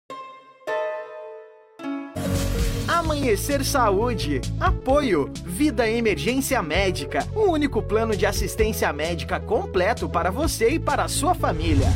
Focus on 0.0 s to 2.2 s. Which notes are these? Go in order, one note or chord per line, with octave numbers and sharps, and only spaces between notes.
C5
A4 B4 C5 D#5
C#4 E4